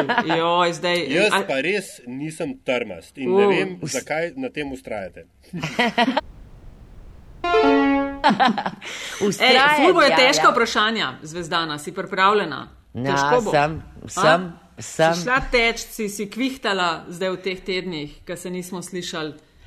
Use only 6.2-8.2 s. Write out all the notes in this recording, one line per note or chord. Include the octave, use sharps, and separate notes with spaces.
F4
A4
C#4